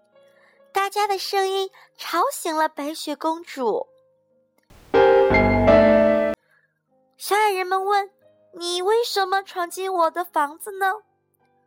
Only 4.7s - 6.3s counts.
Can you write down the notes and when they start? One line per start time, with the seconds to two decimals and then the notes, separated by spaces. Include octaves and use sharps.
4.94 G4 A#4 C5 G#5
5.30 G1 G#5 C7
5.67 A3 D#4 D5 E5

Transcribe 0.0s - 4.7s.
大家的声音吵醒了白雪公主。